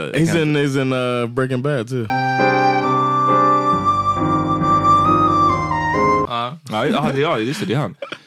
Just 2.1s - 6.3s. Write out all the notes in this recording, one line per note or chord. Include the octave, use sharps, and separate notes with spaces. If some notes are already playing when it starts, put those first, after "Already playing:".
Already playing: C3 G5
G3 D4 G#4 C5
C3 D6
G3 D4 G#4 C5
G1
F2 D#3
G1 D6
D6
F2 D#3 D#6
D6
D#2 C6
A#5
D3 G#3 C4 C6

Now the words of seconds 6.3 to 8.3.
Ja. Ja, ja just det, det är han.